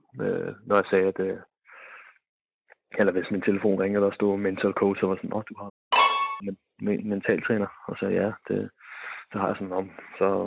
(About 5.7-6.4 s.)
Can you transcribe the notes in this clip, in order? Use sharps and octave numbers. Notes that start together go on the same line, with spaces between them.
A5 B5 C#6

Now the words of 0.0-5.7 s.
øh, når jeg sagde, at øh, eller hvis min telefon ringer, der stod mental coach, så var sådan, åh, du har